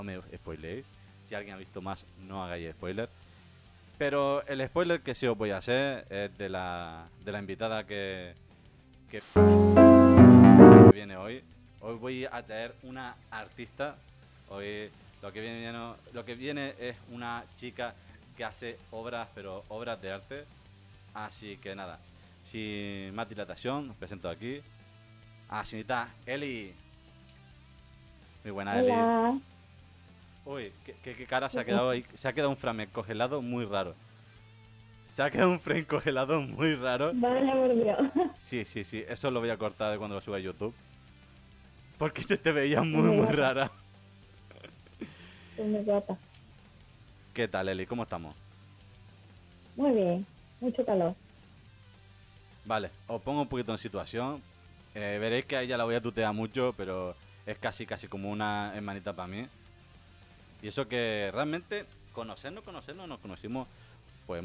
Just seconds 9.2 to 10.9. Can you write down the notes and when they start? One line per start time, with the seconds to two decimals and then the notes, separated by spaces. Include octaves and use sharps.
9.36 F#2 G#3
9.76 C4 E4
10.17 G2 B2
10.44 G2
10.59 G3 A#3 D#4 F#4
10.71 A2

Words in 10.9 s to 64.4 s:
viene hoy. Hoy voy a traer una artista. Hoy lo que viene, lo que viene es una chica que hace obras, pero obras de arte. Así que nada, sin más dilatación, os presento aquí a señorita Eli. Muy buena, Hola. Eli. Uy, ¿qué, qué- qué cara se ha quedado ahí? Se ha quedado un frame congelado muy raro. Se ha quedado un frame congelado muy raro. Vaya por Dios. Sí, sí, sí, eso lo voy a cortar cuando lo suba a YouTube. Porque se te veía muy, muy rara. Pues me trata. ¿Qué tal, Eli? ¿Cómo estamos? Muy bien. Mucho calor. Vale, os pongo un poquito en situación. Eh, veréis que a ella la voy a tutear mucho, pero es casi, casi como una hermanita para mí. Y eso que realmente conocernos, conocernos, nos conocimos pues